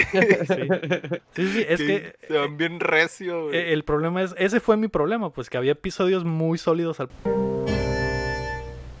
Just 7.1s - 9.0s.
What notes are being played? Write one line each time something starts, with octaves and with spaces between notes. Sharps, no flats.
C3 G3 A#4
B1 G2 G#3 D4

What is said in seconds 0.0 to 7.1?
Sí, sí, sí, es que se van bien recio, güey. Eh, El problema es, ese fue mi problema, pues que había episodios muy sólidos al